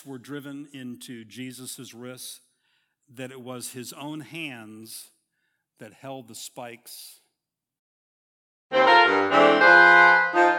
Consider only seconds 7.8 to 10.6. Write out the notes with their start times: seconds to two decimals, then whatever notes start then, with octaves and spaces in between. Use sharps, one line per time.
8.72 D#2 C4
8.85 F4 A4 A#4
9.05 G2
9.30 E3 G#3 A3 C4 D4
9.61 F3 G#4 B4 C5
10.33 F3 D#4